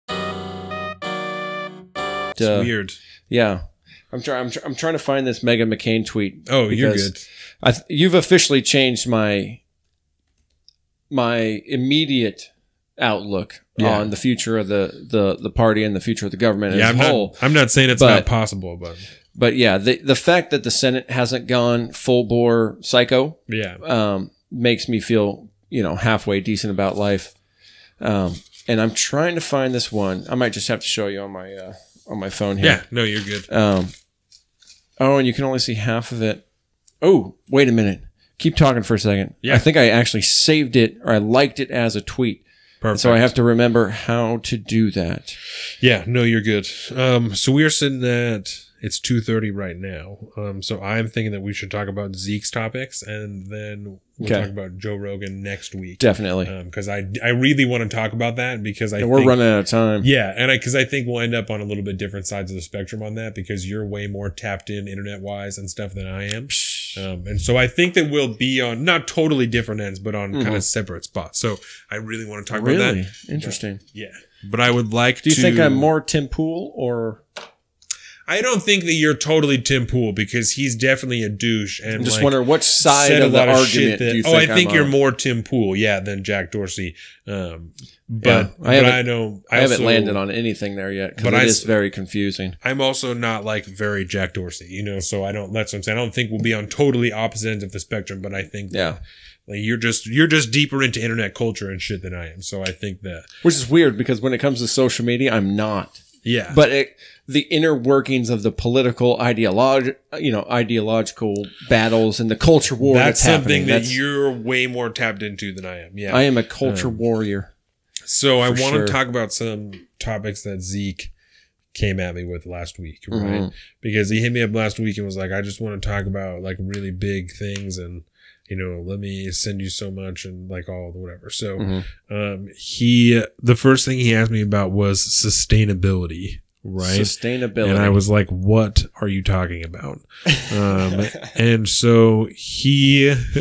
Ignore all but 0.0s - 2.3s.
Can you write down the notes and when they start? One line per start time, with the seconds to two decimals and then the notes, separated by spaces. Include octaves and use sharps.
0.09 F#2 D#3 G3 B3 D#4 D#5
0.71 D#5
1.02 D#3 F#3 A#3 D5
1.96 D2 D3 G3 C4 D5